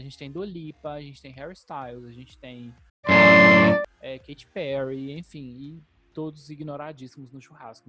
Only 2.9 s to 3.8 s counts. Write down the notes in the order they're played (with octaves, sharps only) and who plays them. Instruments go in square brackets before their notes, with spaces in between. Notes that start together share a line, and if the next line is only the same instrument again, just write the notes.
[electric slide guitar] F#2 A2 [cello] D5 [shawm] C6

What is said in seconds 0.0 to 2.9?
A gente tem Dua Lipa, a gente tem Harry Styles, a gente tem